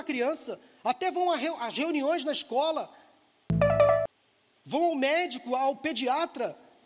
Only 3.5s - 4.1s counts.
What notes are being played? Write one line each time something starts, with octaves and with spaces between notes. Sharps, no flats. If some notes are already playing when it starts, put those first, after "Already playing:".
Already playing: B1 A2 E3
D5
E5
D5
E5